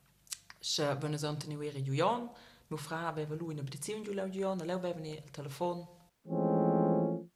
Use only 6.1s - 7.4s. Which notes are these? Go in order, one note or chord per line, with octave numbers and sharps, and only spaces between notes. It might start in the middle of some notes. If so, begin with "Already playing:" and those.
E3 F3 G#3 A3 C4 C#4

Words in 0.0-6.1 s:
se wenn son tenu era juion nu fra aveva lui una petizione giù la juion leu bevni il telefon